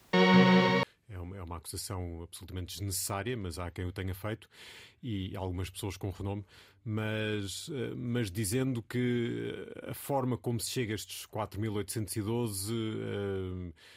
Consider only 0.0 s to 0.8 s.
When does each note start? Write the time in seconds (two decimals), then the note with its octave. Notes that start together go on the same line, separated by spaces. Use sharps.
0.13 F#3 A#4 C#5
0.33 C3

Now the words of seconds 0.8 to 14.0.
É uma, é uma acusação absolutamente desnecessária, mas há quem o tenha feito, e algumas pessoas com renome, mas, eh, mas dizendo que a forma como se chega a estes 4.812